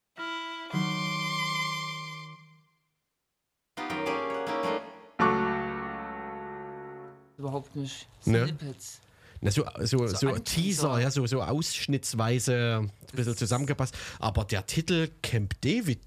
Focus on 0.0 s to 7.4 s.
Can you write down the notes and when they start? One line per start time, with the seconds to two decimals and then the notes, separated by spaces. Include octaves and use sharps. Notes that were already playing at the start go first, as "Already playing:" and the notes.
0.17 E4 F6 A#6
0.73 D#3 F#3 C6 D6
3.77 B3 D#4 F4 G4
3.90 F#2 D#3 F4 G5 A#5
4.06 A#3 C#4 G4 G#4 D5 A5
4.30 C#5 F#5
4.47 A#3 C#4 D#4 E4 G4
4.63 G3 A3 D4 D#4 F4
5.19 C#2 F#3 A3 C#6 D6 F#6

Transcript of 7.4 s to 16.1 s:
überhaupt nicht. Ne? Na, so, so, so, ein Teaser, Teaser. ja, so, so ausschnittsweise ein bisschen zusammengepasst. Aber der Titel Camp David